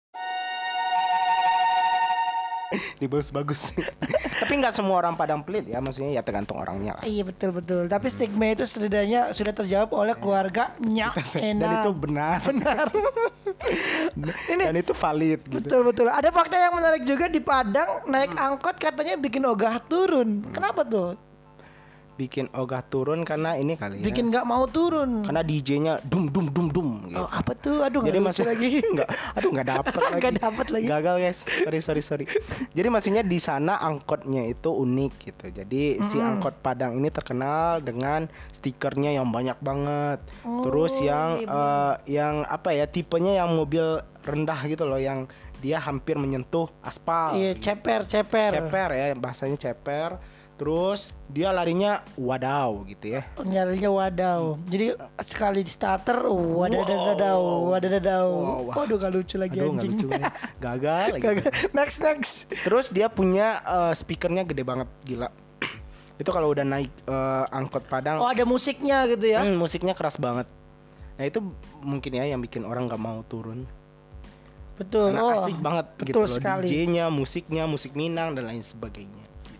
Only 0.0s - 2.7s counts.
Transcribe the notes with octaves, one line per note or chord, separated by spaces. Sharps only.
F#5 A#5